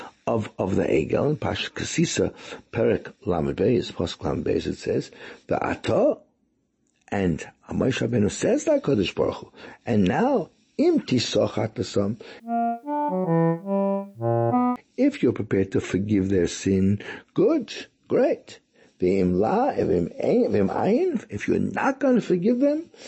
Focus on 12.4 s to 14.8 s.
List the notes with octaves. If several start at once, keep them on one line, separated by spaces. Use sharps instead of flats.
A#3
D4
F#3
E3
G3
A#2
B3